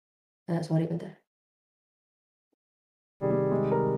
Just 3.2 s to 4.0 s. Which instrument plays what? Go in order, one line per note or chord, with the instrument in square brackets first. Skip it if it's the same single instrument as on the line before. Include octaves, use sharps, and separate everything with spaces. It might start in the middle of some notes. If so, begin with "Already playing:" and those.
Already playing: [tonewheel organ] C3 D#3 [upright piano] G3 G#4 D5
[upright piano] G3
G#3
A#4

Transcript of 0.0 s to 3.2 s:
Nah, sorry bentar.